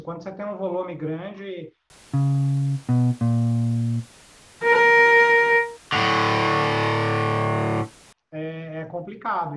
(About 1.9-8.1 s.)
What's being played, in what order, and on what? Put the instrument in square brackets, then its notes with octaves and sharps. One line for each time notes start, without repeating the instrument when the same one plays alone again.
[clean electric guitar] C#3
B2
A#2
[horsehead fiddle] A#4
[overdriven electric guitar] A2 D3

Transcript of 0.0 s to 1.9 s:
Quando você tem um volume grande,